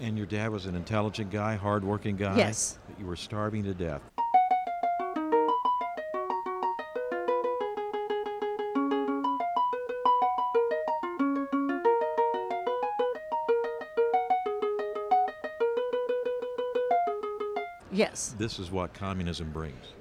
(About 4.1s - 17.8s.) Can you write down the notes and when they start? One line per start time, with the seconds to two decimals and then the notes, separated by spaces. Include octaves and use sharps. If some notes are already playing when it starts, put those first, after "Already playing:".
4.18 A#5
4.34 F#5
4.51 F#5
4.67 F5
4.83 F5
4.99 F#4
5.16 D#4
5.32 A#4
5.48 B5
5.65 B5
5.81 F5
5.97 D#5
6.14 F#4
6.30 A#5
6.46 F#4
6.63 A#5
6.79 D#5
6.95 B4
7.12 F4
7.28 B4
7.44 B4
7.60 G#4
7.77 G#4
7.93 G#4
8.10 G#4
8.26 G#4
8.42 G#4
8.59 G#4
8.75 C#4
8.91 G#4
9.08 C#4
9.24 B5
9.40 F5
9.56 B5
9.73 B4
9.89 B4
10.05 B5
10.22 F#5
10.38 B5
10.54 A#4
10.71 D#5
10.88 A#5
11.03 F4
11.19 C#4
11.35 C#5
11.52 C#4
11.69 F4
11.85 A#4
12.01 D#5
12.18 A#4
12.34 F#4
12.50 F5
12.67 B4
12.83 G#5
12.99 B4
13.15 D#5
13.32 A#5
13.48 A#4
13.64 D#5
13.81 D#5
13.97 A#4
14.13 F#5
14.30 F#5
14.46 G#4
14.62 G#4
14.79 D#5
14.95 G#4
15.11 F#5
15.28 D#5
15.44 D#5
15.60 A#4
15.77 B4
15.93 B4
16.09 B4
16.25 B4
16.42 B4
16.58 B4
16.75 B4
16.91 F5
17.07 G#4
17.23 G#4
17.40 G#4
17.56 F5